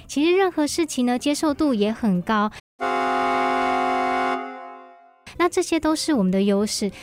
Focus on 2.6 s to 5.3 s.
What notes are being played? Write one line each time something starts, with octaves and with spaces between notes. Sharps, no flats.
C4 F#4 G#4 F5 F#5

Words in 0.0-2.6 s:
其实任何事情呢，接受度也很高。